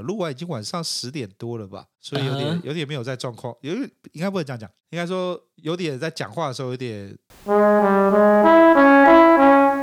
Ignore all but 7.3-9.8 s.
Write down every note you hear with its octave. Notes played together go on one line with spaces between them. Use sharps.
G#3
G3
G#3
E4
C#4
E4
C#4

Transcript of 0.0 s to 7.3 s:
录完已经晚上十点多了吧，所以有点有点没有在状况，有应该不能这样讲，应该说有点在讲话的时候有点。